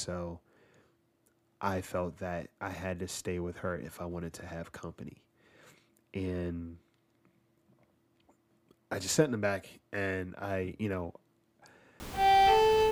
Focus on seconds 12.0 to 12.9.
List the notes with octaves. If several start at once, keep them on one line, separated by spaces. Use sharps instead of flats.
G4
A4